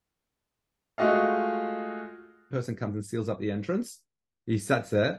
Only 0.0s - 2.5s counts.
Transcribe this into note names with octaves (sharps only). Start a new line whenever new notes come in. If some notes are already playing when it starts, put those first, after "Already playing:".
G#3 A3 F4 F#4 D#5 F5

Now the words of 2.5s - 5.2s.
person comes and seals up the entrance. He sat there,